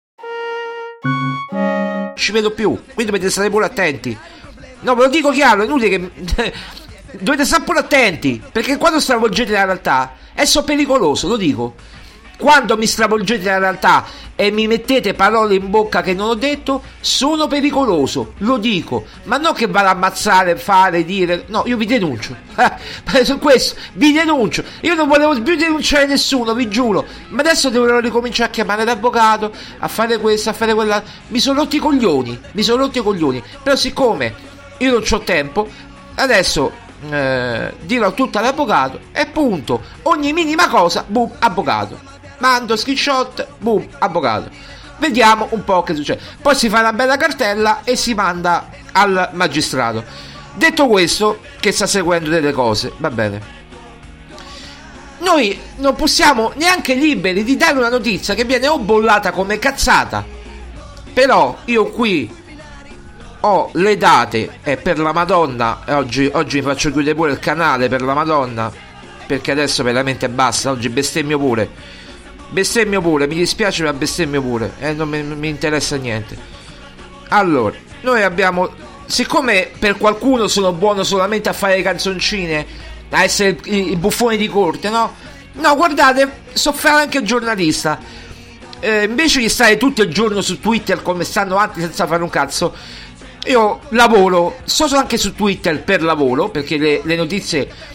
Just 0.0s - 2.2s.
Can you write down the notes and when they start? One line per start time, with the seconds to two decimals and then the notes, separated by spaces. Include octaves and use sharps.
0.22 A#4
1.04 C#3 C4 C#6 F#6
1.52 G3 C#4 D#5